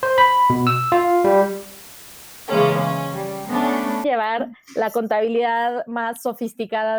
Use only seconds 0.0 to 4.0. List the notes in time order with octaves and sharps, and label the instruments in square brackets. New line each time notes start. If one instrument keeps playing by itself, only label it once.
[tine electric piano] C5
B5
B2
E6
F4
G3
[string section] C#3 E3 G#3 A#3 C#4
C#4
G3
A3 B3 C#4 D4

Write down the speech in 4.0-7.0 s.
llevar la contabilidad más sofisticada